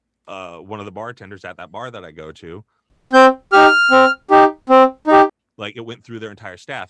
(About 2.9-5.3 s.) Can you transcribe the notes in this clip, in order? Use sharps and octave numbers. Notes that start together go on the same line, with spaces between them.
C4 G6
D#4 G4 F6
C4
D#4 G4
C4
D#4 G4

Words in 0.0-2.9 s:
uh, one of the bartenders at that bar that i go to